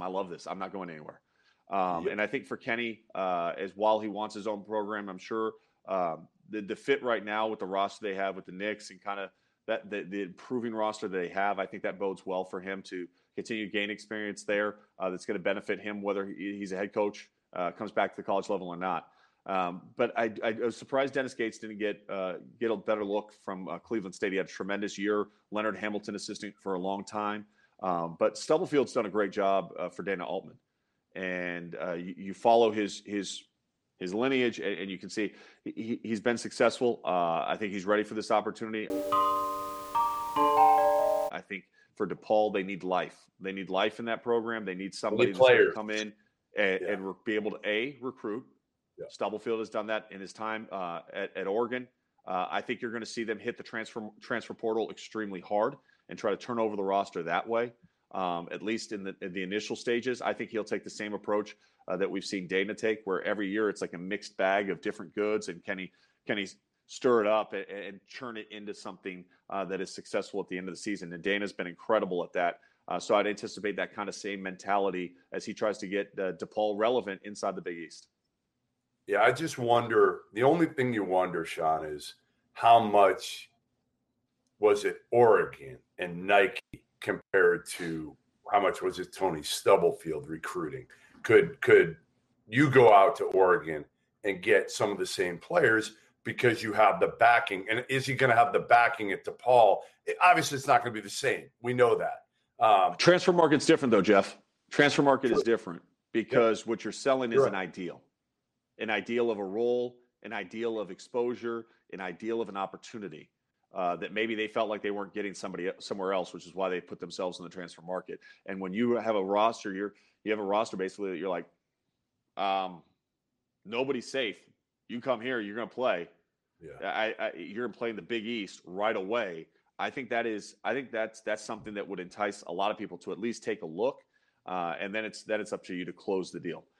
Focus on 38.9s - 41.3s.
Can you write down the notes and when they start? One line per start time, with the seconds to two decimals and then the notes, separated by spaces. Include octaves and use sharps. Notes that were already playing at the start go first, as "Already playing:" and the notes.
Already playing: D4 G4 A#4 D5
39.12 C6 D#6
39.95 A#5 D6
40.36 D4 A4 D5 A5 C6
40.57 G5 A#5
40.78 D5
40.99 D#5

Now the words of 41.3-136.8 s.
I think for DePaul, they need life. They need life in that program. They need somebody to come in and, yeah. and be able to a recruit. Yeah. Stubblefield has done that in his time uh, at, at, Oregon. Uh, I think you're going to see them hit the transfer transfer portal extremely hard and try to turn over the roster that way. Um, at least in the, in the initial stages, I think he'll take the same approach uh, that we've seen Dana take, where every year it's like a mixed bag of different goods, and can he can he stir it up and, and turn it into something uh, that is successful at the end of the season? And Dana's been incredible at that. Uh, so I'd anticipate that kind of same mentality as he tries to get uh, DePaul relevant inside the Big East. Yeah, I just wonder. The only thing you wonder, Sean, is how much was it Oregon and Nike compared to how much was it Tony Stubblefield recruiting? Could could you go out to Oregon and get some of the same players because you have the backing? And is he going to have the backing at DePaul? It, obviously, it's not going to be the same. We know that. Um, Transfer market's different, though, Jeff. Transfer market sure. is different because what you're selling is an ideal, an ideal of a role, an ideal of exposure, an ideal of an opportunity uh, that maybe they felt like they weren't getting somebody somewhere else, which is why they put themselves in the transfer market. And when you have a roster, you're you have a roster basically that you're like, um, nobody's safe. You come here, you're going to play. Yeah, I, I, you're going to play in the Big East right away. I think that is, I think that's that's something that would entice a lot of people to at least take a look, uh, and then it's then it's up to you to close the deal.